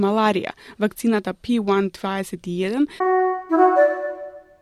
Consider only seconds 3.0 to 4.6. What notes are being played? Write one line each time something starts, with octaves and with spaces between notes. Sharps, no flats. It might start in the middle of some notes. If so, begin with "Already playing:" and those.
Already playing: F#4
E4
F#4
D5